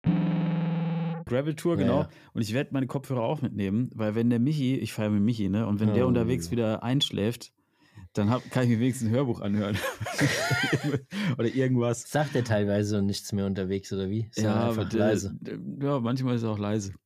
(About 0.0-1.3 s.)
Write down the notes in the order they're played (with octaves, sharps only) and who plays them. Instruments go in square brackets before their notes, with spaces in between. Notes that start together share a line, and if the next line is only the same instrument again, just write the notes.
[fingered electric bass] E3 F#3 D4